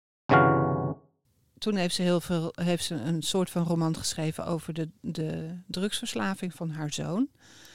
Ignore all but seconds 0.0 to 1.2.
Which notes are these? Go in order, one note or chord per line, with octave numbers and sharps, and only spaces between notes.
G1 C2 C#3 E3 F#4 F5